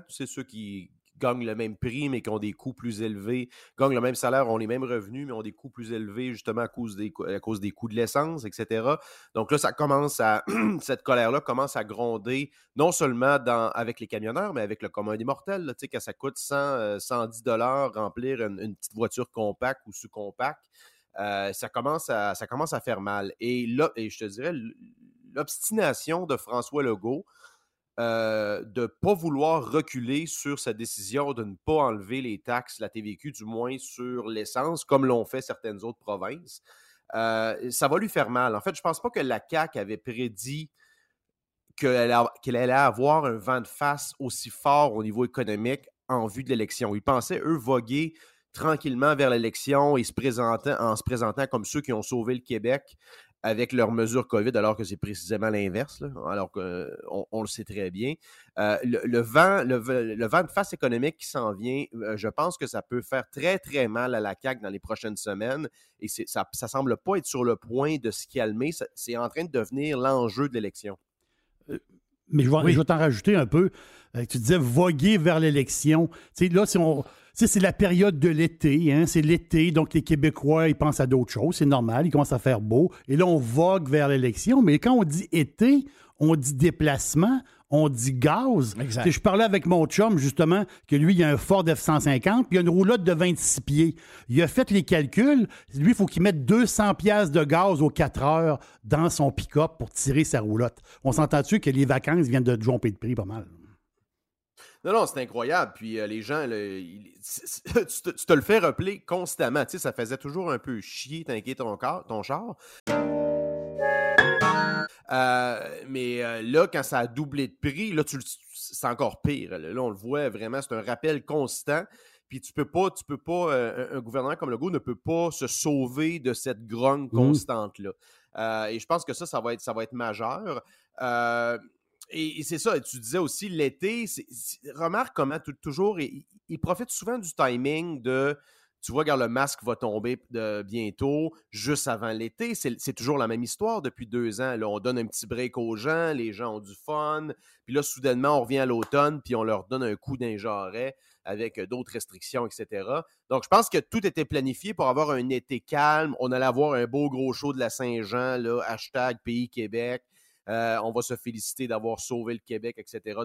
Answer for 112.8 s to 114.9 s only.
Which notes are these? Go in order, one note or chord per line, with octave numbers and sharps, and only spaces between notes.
D#2 D4
G#4 C#5 D5
F#4 A#4 C5 G#6
D#3 F#3 G#3 A4 F#5 C#6
F6 F#6